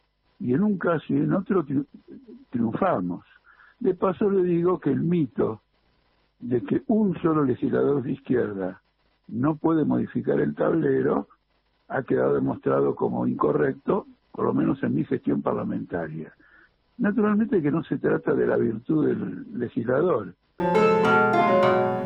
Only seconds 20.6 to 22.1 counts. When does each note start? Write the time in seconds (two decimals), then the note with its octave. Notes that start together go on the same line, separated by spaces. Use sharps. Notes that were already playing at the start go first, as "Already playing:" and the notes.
Already playing: F3 F#3
20.74 G#3 A4
21.03 B2 G#3
21.33 F4
21.39 G#3
21.47 F#3
21.63 B2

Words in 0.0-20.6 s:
y en un caso y en otro triunfamos. De paso le digo que el mito de que un solo legislador de izquierda no puede modificar el tablero ha quedado demostrado como incorrecto, por lo menos en mi gestión parlamentaria. Naturalmente que no se trata de la virtud del legislador,